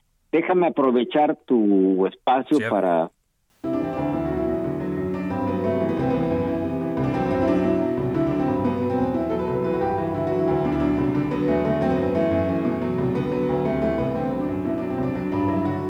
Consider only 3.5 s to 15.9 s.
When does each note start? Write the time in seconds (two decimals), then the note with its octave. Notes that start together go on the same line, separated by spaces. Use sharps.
3.64 C3 E4
3.73 D4
3.80 E3 C4
3.93 D2 D4
4.13 B2 E4
4.25 F#4
4.30 F#3
4.37 E4
4.47 E2
4.64 D3
4.80 F#3
4.97 F#2
5.14 F#3 D4
5.30 G2 C4
5.47 F#3 B3
5.64 C3 A3
5.81 E3
5.89 B3
5.97 C2 C4
6.10 E3 B3
6.31 F#2
6.47 E3
6.64 C3
6.81 E3
6.97 C2
7.04 D4
7.14 F#3 C4
7.31 F#2 C4
7.42 E4
7.47 F#3 D4
7.64 B2 E4
7.81 F#3
7.97 C2
8.14 D3 E4
8.27 D4
8.31 F#3
8.39 C4
8.47 G2
8.64 B2 B3
8.81 F#3
8.90 C4
8.98 E2
9.14 B2 E4
9.30 F#3 A4
9.39 B4
9.48 C2
9.64 E3 B4
9.73 F#4
9.81 G2 G4
9.98 E3 F#4
10.14 D3 E4
10.27 F#3 F#4
10.39 E4
10.48 D2
10.65 B2 D4
10.72 E4
10.80 F#3 D4
10.98 C2
11.15 D3 D4
11.31 F#3 B3
11.48 E2 A3
11.64 D3 A3
11.81 F#3 C4
11.90 B3
11.98 F#2
12.15 E3 A3
12.31 F#2
12.49 E3
12.65 B2
12.82 F#3
12.98 C2
13.15 D3 B3
13.32 F#3
13.49 D2
13.65 C3 A3
13.82 E3 A3
13.98 C2 B3
14.15 D3 C4
14.32 F#3
14.40 D4
14.49 F#2
14.65 B2 E4
14.78 D4
14.82 F#3
14.90 C4
14.98 C2 D4
15.15 F#3 D4
15.32 G2 D4
15.48 F#3 E4
15.65 D3 F#4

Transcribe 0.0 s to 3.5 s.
Déjame aprovechar tu espacio para